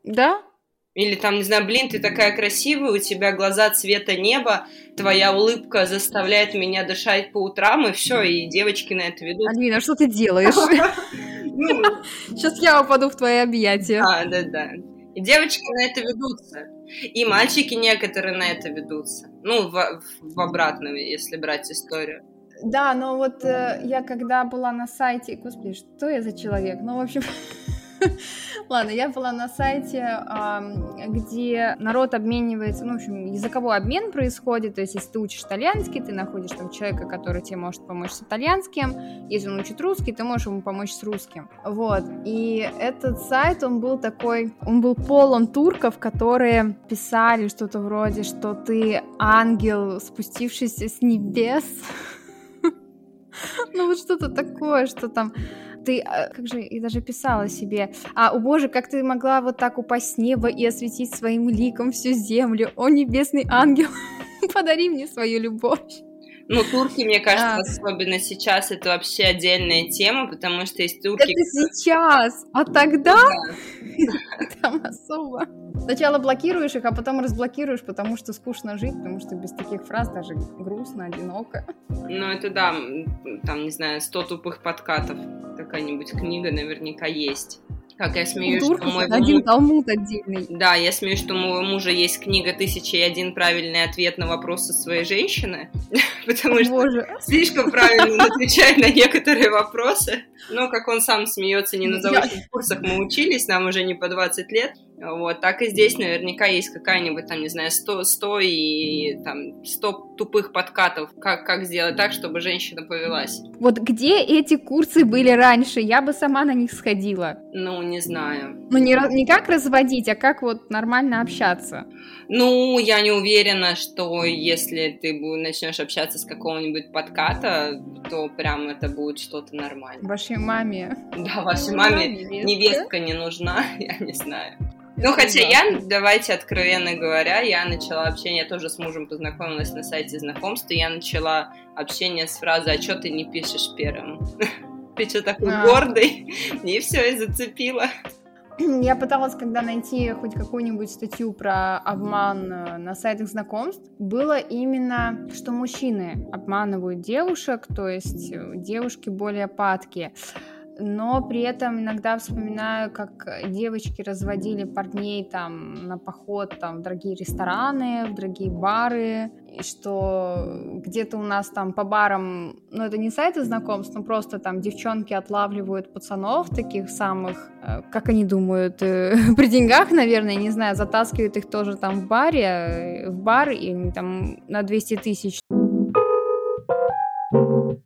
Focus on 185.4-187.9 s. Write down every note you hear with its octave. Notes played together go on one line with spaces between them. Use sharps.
G3 G#3 B3 E4
G#4 A4 B4 D#6
B4 C5 F5
G5 G#5
C#3 A3 A#3 G4 A#4 C5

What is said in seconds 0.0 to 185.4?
Да? Или там, не знаю, блин, ты такая красивая, у тебя глаза цвета неба, твоя улыбка заставляет меня дышать по утрам, и все, и девочки на это ведут. Альвина, что ты делаешь? Сейчас я упаду в твои объятия. А, да-да. И девочки на это ведутся. И мальчики некоторые на это ведутся. Ну, в, в обратную, если брать историю. Да, но вот э, я когда была на сайте, господи, что я за человек? Ну, в общем, Ладно, я была на сайте, где народ обменивается, ну, в общем, языковой обмен происходит, то есть если ты учишь итальянский, ты находишь там человека, который тебе может помочь с итальянским, если он учит русский, ты можешь ему помочь с русским. Вот, и этот сайт, он был такой, он был полон турков, которые писали что-то вроде, что ты ангел, спустившийся с небес, ну вот что-то такое, что там ты, а, как же, и даже писала себе, а, о боже, как ты могла вот так упасть с неба и осветить своим ликом всю землю, о небесный ангел, подари мне свою любовь. Ну, турки, мне кажется, а. особенно сейчас, это вообще отдельная тема, потому что есть турки... Это сейчас, а тогда... Там особо. Сначала блокируешь их, а потом разблокируешь, потому что скучно жить, потому что без таких фраз даже грустно, одиноко. Ну, это да, там, не знаю, 100 тупых подкатов. Какая-нибудь книга наверняка есть. Как я смеюсь, что мой один муж... талмуд отдельный. Да, я смеюсь, что у моего мужа есть книга «Тысяча и один правильный ответ на вопросы своей женщины», потому что слишком правильно отвечает на некоторые вопросы. Но, как он сам смеется, не на заочных курсах мы учились, нам уже не по 20 лет, вот, так и здесь наверняка есть какая-нибудь, там, не знаю, 100, 100 и там 100 тупых подкатов, как, как сделать так, чтобы женщина повелась. Вот где эти курсы были раньше? Я бы сама на них сходила. Ну, не знаю. Ну, не, не как разводить, а как вот нормально общаться. Ну, я не уверена, что если ты начнешь общаться с какого-нибудь подката, то прям это будет что-то нормальное. Вашей маме. Да, вашей маме невестка не нужна, я не знаю. Ну, хотя я, давайте откровенно говоря, я начала общение, тоже с мужем познакомилась на сайте знакомств, и я начала общение с фразы «А что ты не пишешь первым?» Что такой а. гордый? И все, и зацепила. Я пыталась, когда найти хоть какую-нибудь статью про обман э, на сайтах знакомств, было именно, что мужчины обманывают девушек, то есть э, девушки более падкие но при этом иногда вспоминаю, как девочки разводили парней там на поход там, в дорогие рестораны, в дорогие бары, что где-то у нас там по барам, ну это не сайты знакомств, но просто там девчонки отлавливают пацанов таких самых, э, как они думают, э, при деньгах, наверное, не знаю, затаскивают их тоже там в баре, э, в бар, и они там на 200 тысяч